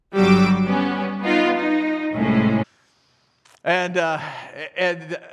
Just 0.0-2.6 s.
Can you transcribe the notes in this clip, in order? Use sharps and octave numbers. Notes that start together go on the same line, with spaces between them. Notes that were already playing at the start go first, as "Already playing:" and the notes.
G1 F#3 G3 G4 D6 E6
G3 B3 C#4
B3 D#4 F4
D#4
C2 A2 G#3 C#4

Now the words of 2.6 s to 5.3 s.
And, uh, and